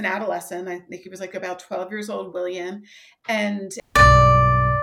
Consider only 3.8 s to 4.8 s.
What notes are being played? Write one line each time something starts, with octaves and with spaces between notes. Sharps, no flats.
B1 G2 D5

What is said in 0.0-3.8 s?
adolescent. I think he was like about 12 years old, William. And